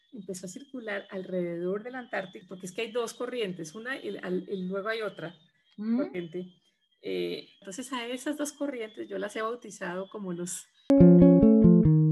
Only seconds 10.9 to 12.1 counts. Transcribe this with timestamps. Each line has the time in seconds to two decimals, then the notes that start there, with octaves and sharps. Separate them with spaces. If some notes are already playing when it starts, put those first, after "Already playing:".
Already playing: C#4
11.00 F3
11.22 C#4
11.42 A3
11.64 F3
11.85 D#3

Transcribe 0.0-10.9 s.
empezó a circular alrededor de la Antártica, porque es que hay dos corrientes, una y, luego hay otra corriente. Eh, entonces a esas dos corrientes yo las he bautizado como los,